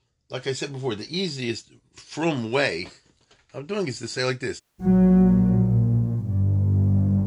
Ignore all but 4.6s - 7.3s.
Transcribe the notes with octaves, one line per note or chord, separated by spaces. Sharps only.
A#1 A#2 F#3
G1 G2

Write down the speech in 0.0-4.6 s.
like I said before, the easiest from way of doing is to say like this.